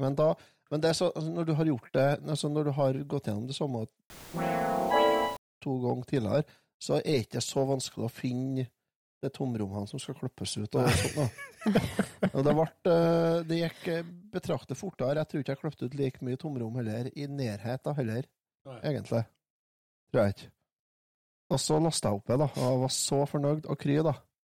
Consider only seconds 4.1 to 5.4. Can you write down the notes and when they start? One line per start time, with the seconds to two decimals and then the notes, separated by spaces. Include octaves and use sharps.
4.34 E3 F#3 A3 A#3 C4
4.91 C#4 E4 A4 D5 G#5 B5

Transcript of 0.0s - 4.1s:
Men, da, men det er så, altså, når du har gjort det, altså når du har gått gjennom det samme